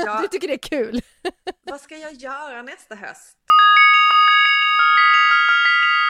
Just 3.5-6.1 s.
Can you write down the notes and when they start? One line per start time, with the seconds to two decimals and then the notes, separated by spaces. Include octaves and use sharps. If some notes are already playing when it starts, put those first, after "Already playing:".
Already playing: D#6
3.59 G#6
3.77 C#7
3.94 F7
4.11 D#6
4.28 G#6
4.45 C#7
4.62 F7
4.79 F6
4.97 B6
5.14 F7
5.31 F6
5.49 F6
5.65 B6
5.83 F7